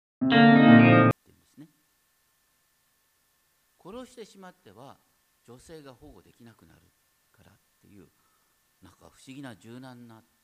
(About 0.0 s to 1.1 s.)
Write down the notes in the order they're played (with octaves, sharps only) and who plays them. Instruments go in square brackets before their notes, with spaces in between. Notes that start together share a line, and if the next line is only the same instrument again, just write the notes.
[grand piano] C3
[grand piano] D3 [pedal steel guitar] A#3
[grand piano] C3
[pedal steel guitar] D#4
[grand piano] A#2
[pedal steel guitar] F3
[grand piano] A2